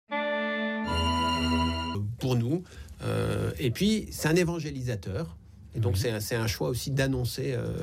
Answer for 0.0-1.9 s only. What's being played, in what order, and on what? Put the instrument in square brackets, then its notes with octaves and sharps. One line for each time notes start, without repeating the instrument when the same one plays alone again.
[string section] A3 [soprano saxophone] D4
[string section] E2 E3 F6 [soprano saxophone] B5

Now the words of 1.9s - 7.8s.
pour nous. et puis, c'est un évangélisateur. Et donc, mhm. c'est un, choix aussi d'annoncer